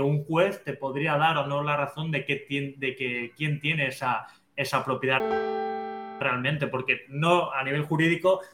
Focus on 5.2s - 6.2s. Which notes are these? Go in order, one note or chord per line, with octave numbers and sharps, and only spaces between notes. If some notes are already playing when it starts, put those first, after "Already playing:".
Already playing: A3 G4
G4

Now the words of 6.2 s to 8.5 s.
realmente, porque no a nivel jurídico